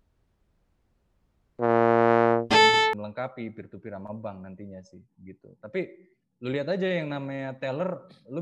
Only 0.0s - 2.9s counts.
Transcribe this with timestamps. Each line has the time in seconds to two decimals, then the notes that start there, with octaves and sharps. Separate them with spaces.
1.61 A#2
2.50 A4